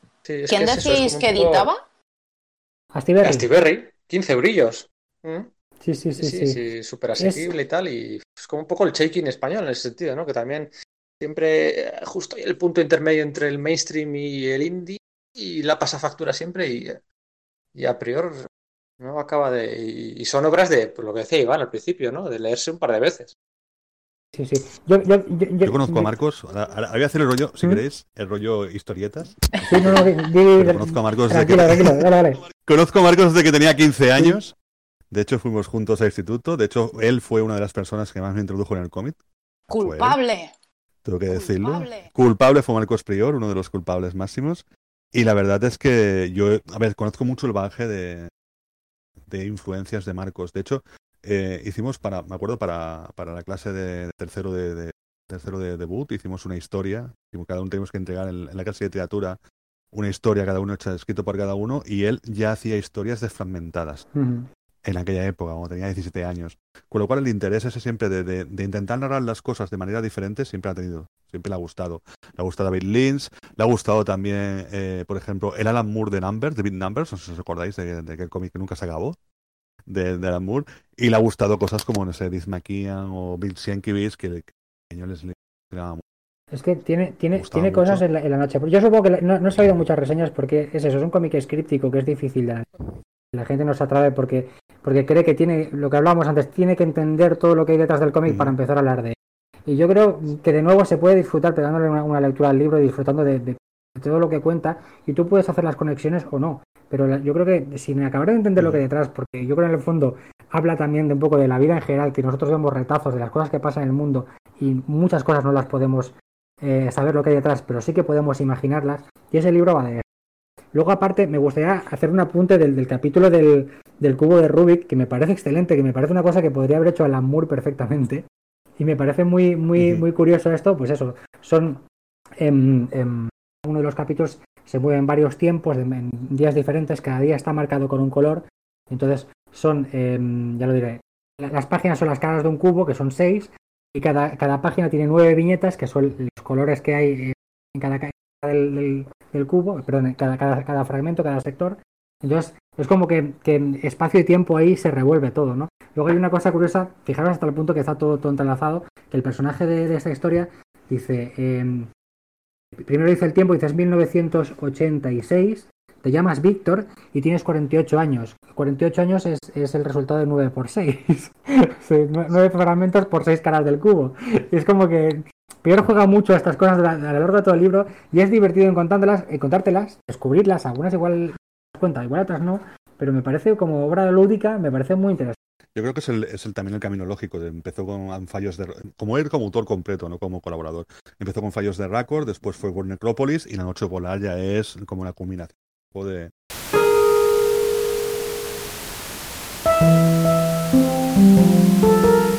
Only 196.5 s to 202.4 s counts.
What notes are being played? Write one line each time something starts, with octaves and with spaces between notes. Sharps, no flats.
G#4 A#4
E5
E3
E5
C4
G3
F3
A4
A#4